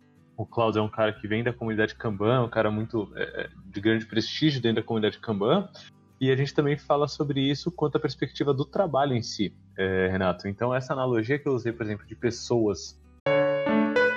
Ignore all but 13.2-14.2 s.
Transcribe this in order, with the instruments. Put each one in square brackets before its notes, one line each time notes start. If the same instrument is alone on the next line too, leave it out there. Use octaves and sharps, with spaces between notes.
[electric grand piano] D3 C#5
A3 D4
B4